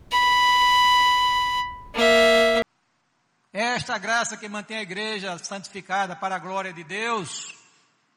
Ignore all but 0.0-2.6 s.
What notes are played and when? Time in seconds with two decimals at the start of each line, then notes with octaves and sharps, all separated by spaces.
0.12 B5
1.94 A#3 E5